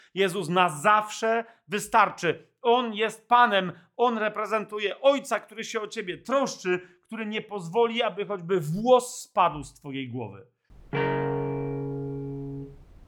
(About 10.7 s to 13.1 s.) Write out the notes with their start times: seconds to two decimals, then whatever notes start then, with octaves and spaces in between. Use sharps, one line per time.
10.93 C#3 A#4 A#5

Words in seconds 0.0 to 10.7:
Jezus na zawsze wystarczy. On jest Panem, On reprezentuje Ojca, który się o ciebie troszczy, który nie pozwoli, aby choćby włos spadł z twojej głowy.